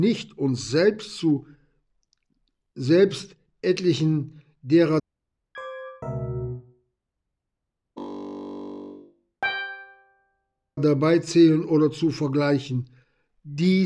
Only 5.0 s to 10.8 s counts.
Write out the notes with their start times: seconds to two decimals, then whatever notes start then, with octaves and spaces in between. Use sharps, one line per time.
5.55 C5 D6 G#6
6.02 C#2 B2 A#4 E5
7.96 G1
9.43 G5